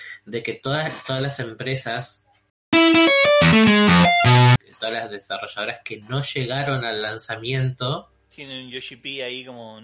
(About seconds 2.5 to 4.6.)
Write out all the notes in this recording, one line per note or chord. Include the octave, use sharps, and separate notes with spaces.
E4
E4
C#5
D5
E2
A3
G#3
F2
F5
B2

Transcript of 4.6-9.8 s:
todas las desarrolladoras que no llegaron al lanzamiento, tienen un Yoshi P ahí como un